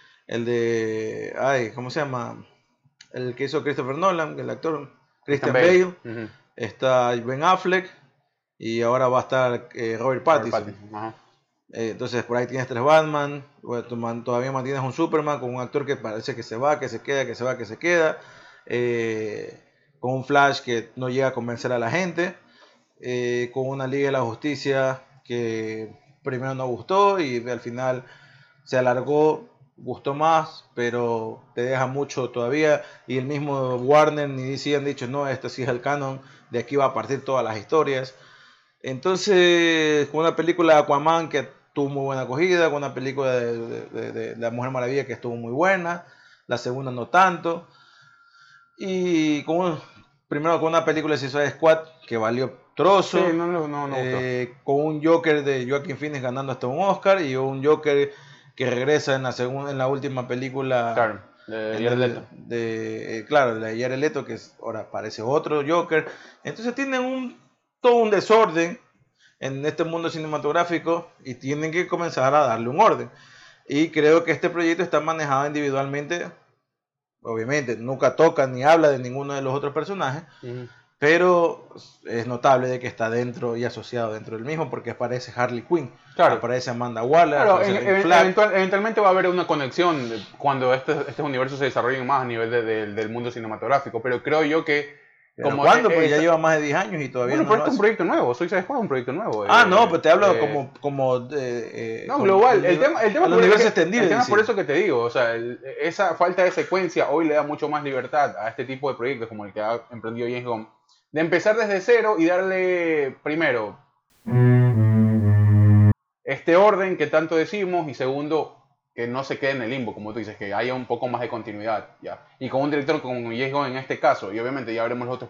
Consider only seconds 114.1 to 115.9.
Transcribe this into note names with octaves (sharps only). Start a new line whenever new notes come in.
B2
A2
G#2